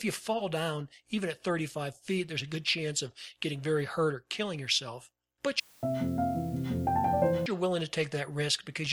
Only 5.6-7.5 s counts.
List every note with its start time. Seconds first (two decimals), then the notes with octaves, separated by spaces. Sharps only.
5.83 C3 E5
6.00 F2
6.17 F2 F5
6.35 E3
6.52 C3
6.70 F2
6.87 F2 G5
6.95 A5
7.04 F3 G5
7.13 D5
7.21 E3 C5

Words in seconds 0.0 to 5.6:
you fall down, even at 35 feet, there's a good chance of getting very hurt or killing yourself. But